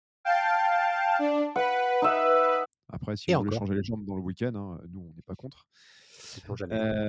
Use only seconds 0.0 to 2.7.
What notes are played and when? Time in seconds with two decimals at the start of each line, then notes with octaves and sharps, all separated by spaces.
0.25 F5 G5 A5
1.19 D4
1.56 B4 F#5
2.02 D#4 E5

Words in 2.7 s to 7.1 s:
Après, si vous voulez changer les jambes dans le week-end, hein, nous, on n'est pas contre.